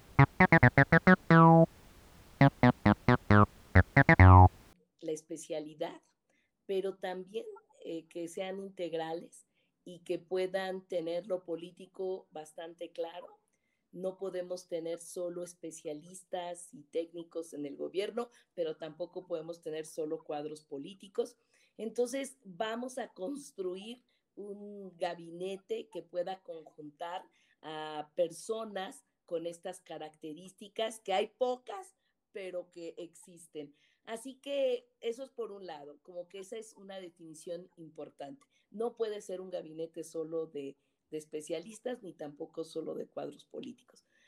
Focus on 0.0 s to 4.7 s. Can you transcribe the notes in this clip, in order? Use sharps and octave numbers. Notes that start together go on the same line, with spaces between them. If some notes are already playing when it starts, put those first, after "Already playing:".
C#3
F#3
E3
B2
C#3
E3
F#3
E3
C#3
B2
G#2
B2
G#2
F#2
C#3
E3
F#2